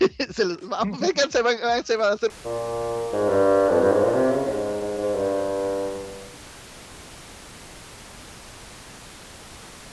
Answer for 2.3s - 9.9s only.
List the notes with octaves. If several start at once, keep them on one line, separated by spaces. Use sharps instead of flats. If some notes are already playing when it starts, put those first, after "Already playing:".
A#2
G#2
G2
F2
G2
G#2
A#2
C3
C#3
G#2
G#2
G#2
G2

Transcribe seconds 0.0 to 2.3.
Se les, vamos, vénganse, vénganse, van a hacer